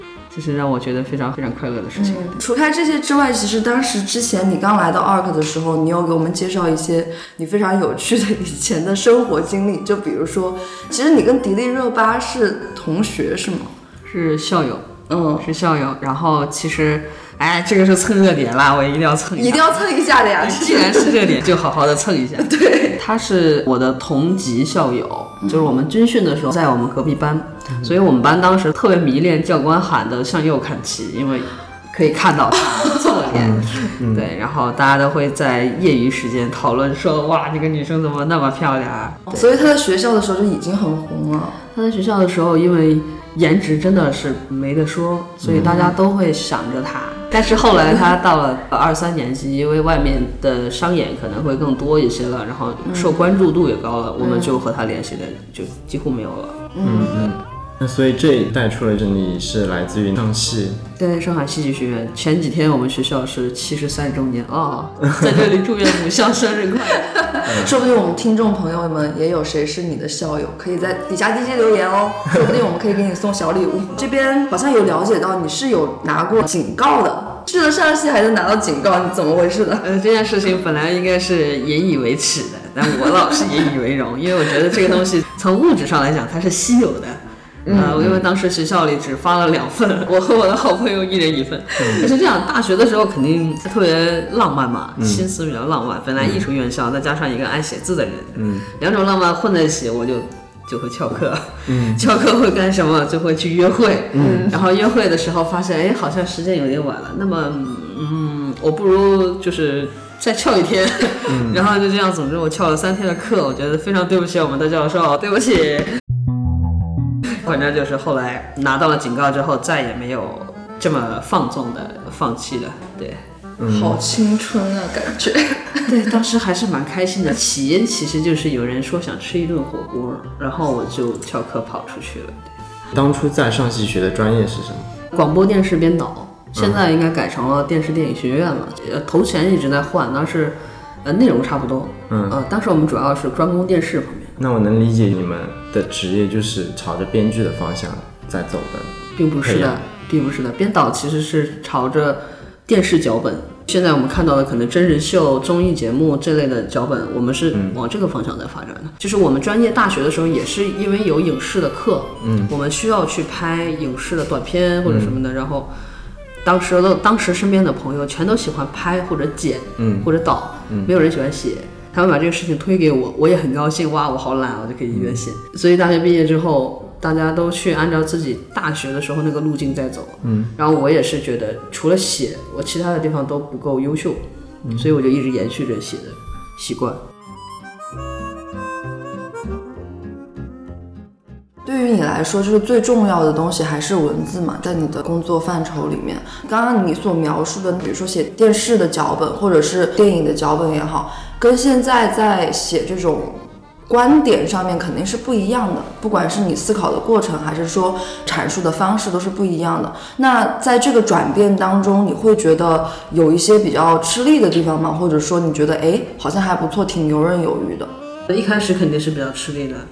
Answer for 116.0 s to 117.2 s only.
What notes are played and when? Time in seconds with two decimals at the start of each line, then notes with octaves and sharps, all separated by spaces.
116.09 B2
116.27 B2 B3
116.44 E2
116.62 E2
116.80 E2
116.97 B2 C#4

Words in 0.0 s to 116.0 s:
这是让我觉得非常非常快乐的事情。嗯，除开这些之外，其实当时之前你刚来到 ARK 的时候，你有给我们介绍一些你非常有趣的以前的生活经历，就比如说，其实你跟迪丽热巴是同学是吗？是校友，嗯，是校友。然后其实，哎，这个是蹭热点啦，我一定要蹭一下。一定要蹭一下的呀！既然是热点，就好好的蹭一下。对，他是我的同级校友，就是我们军训的时候在我们隔壁班，所以我们班当时特别迷恋教官喊的“向右看齐”，因为可以看到他侧脸。对，然后大家都会在业余时间讨论说：“哇，这个女生怎么那么漂亮啊所以她在学校的时候就已经很红了。？”她在学校的时候，因为颜值真的是没得说，所以大家都会想着他。但是后来他到了二三年级，因为外面的商演可能会更多一些了，然后受关注度也高了，我们就和他联系的就几乎没有了。嗯嗯那所以这也带出了这你是来自于上戏，对，上海戏剧学院前几天我们学校是七十三周年啊、 在这里祝愿母校生日快乐。说不定我们听众朋友们也有谁是你的校友，可以在底下 DJ 留言哦， 说不定我们可以给你送小礼物。这边好像有了解到你是有拿过警告的，去了上戏还能拿到警告，你怎么回事呢？呃，这件事情本来应该是引以为耻的，但我老是引以为荣，因为我觉得这个东西从物质上来讲它是稀有的。呃，因为当时学校里只发了两份，我和我的好朋友一人一份。可是这样，大学的时候肯定特别浪漫嘛，心思比较浪漫。本来艺术院校，再加上一个爱写字的人，嗯，两种浪漫混在一起，我就就会翘课。嗯， 翘课会干什么？就会去约会。嗯，然后约会的时候发现，哎，好像时间有点晚了。那么、嗯嗯，我不如就是再翘一天，然后就这样。总之，我翘了三天的课，我觉得非常对不起我们的教授，对不起。